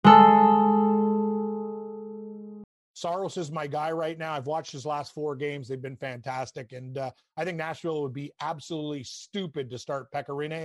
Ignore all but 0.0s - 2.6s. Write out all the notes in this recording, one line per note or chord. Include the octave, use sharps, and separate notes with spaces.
G#3 A4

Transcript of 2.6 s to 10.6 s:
Saros is my guy right now. I've watched his last four games. They've been fantastic. And uh, I think Nashville would be absolutely stupid to start Pekka Rinne.